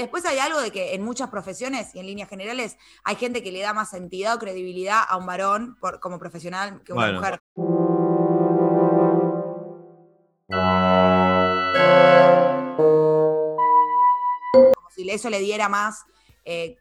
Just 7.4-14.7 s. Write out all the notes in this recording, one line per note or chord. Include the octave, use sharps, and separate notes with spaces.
E3 F3 G3 F#4
F#2 E5 F#6
D3 F3 C4 C#5
D#3
B5
B3 C5